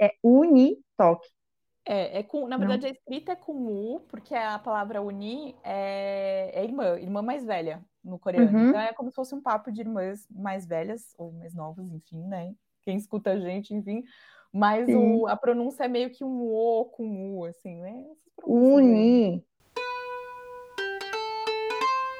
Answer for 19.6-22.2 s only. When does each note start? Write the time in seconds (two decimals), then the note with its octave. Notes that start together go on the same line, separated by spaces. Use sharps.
19.76 B4
20.78 G4
21.01 G4
21.13 A4
21.47 A4
21.70 B4
21.81 C5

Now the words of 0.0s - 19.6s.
É Unitalk. É, é com, na verdade, não. a escrita é com U, porque a palavra uni é, é irmã, irmã mais velha no coreano. Uhum. Então é como se fosse um papo de irmãs mais velhas ou mais novas, enfim, né? Quem escuta a gente, enfim. Mas o, a pronúncia é meio que um O com U, assim, né? Uni.